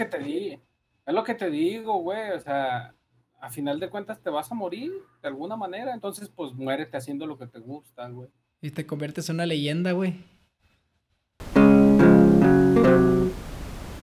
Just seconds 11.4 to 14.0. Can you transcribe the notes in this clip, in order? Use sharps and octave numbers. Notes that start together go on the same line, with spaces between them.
C#3 G#3 C#4
C#3 F3 G#3
C#3 F#3
A#3
C3 F#3 C4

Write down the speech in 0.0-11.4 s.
te di. Es lo que te digo, güey. O sea, a final de cuentas te vas a morir de alguna manera. Entonces, pues muérete haciendo lo que te gusta, güey. Y te conviertes en una leyenda, güey.